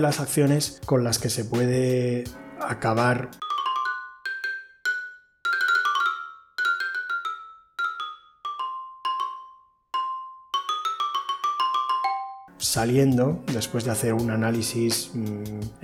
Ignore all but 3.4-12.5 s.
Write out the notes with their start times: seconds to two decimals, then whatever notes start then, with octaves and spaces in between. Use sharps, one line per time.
3.42 D#6
3.50 D6
3.58 C#6
3.66 C6
3.76 D6
3.85 F#6
4.26 G6
4.44 G6
4.85 F#6
5.45 F6
5.53 G6
5.61 F#6
5.68 F6
5.75 F#6
5.85 D6
5.95 C#6
6.00 F6
6.06 E6
6.58 F#6
6.65 F6
6.80 G6
6.95 F#6
7.10 F6
7.25 E6
7.79 F6
7.84 E6
8.00 D#6
8.45 D6
8.59 C6
9.05 C6
9.20 C#6
9.94 C6
10.54 C#6
10.69 D#6
10.85 E6
11.00 D6
11.15 C#6
11.29 C#6
11.44 D6
11.60 C6
11.74 D6
11.89 C6
12.04 G5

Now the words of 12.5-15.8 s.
saliendo después de hacer un análisis mm,